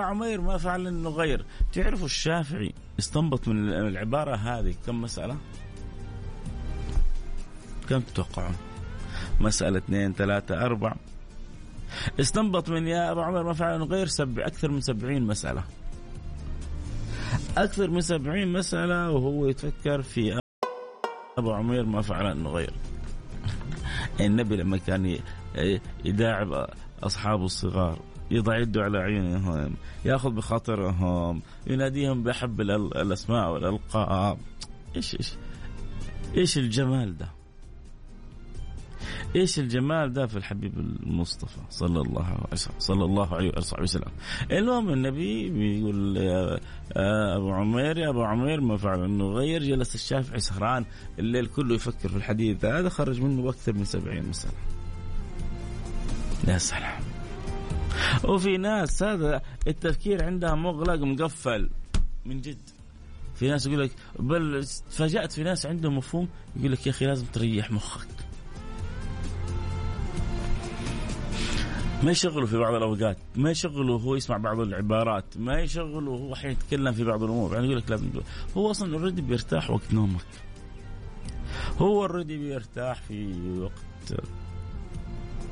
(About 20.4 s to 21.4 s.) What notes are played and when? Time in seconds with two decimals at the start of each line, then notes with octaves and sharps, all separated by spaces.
20.63 B4
21.04 A#4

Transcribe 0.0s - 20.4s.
عمير ما فعل النغير. تعرفوا الشافعي استنبط من العبارة هذه كم مسألة؟ كم تتوقعون؟ مسألة اثنين ثلاثة أربع استنبط من يا أبا عمر ما فعل غير سبع أكثر من سبعين مسألة. أكثر من سبعين مسألة وهو يتفكر في